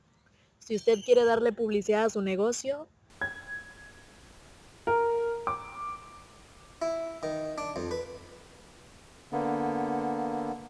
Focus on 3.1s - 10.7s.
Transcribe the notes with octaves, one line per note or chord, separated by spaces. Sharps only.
G#6
A#4
D6
E4
D#3
D4
F2
B4
D3 A#3 B3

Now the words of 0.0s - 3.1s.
Si usted quiere darle publicidad a su negocio,